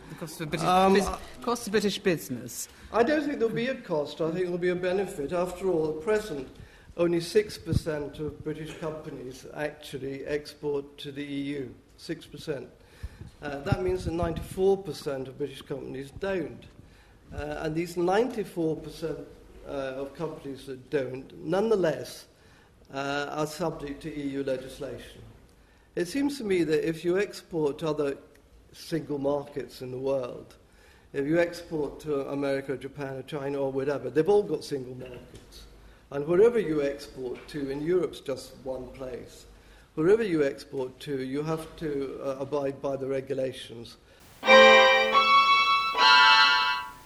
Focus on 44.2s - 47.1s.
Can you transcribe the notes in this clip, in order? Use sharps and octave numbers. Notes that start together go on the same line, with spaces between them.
A3 G4 C5 B5 A#6 D7
C#6 E6
A5 B5 C#6 E6 F6 G6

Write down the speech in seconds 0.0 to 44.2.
The cost of British, um, cost of British business. I don't think there'll be a cost. I think there'll be a benefit. After all, at present, only 6% of British companies actually export to the EU. 6%. Uh, that means that 94% of British companies don't. Uh, and these 94% uh, of companies that don't, nonetheless, uh, are subject to EU legislation. It seems to me that if you export to other single markets in the world, if you export to America, Japan, or China, or whatever, they've all got single markets. And wherever you export to, in Europe's just one place, wherever you export to, you have to uh, abide by the regulations